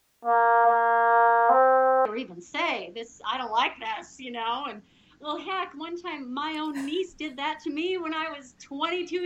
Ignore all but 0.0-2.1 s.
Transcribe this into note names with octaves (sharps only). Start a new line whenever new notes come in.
A#3
A#3
C4